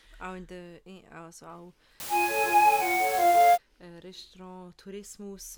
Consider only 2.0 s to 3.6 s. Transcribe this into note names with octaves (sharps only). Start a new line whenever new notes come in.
F4 G#5
A4 C#5
F4
A4 C#5
F4 F#5
A4 C#5
F4 F5
A4
C#5